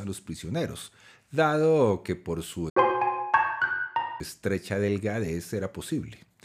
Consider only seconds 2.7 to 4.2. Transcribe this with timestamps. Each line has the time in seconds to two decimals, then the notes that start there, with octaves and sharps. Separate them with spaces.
2.76 F#4 C5 G#5 C6
3.02 G#5
3.34 A5 A#5 C#6 G6 G#6
3.62 F#6 G6
3.96 A#5